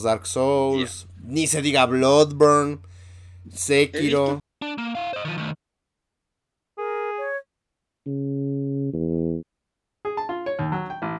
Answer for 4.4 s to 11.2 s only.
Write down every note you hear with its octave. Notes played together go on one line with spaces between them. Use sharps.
D4
A#3
E4 F5
C5 D#5
D#3 F3
D#3 A3
G#4 A#4
C#5
C#3
E2
G#4
A5
F4
C#5
D#2
F#3
G5
A1